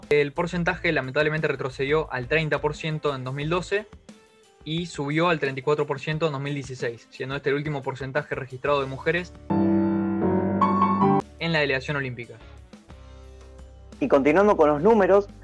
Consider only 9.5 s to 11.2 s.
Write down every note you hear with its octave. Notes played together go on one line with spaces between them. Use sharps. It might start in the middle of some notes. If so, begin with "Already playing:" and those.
Already playing: A1 G2 E3 A5
G1 G2 F#3
A5 C#6
A5 C#6
D3 G3 G5 B5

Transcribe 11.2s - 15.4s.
en la delegación olímpica. Y continuando con los números,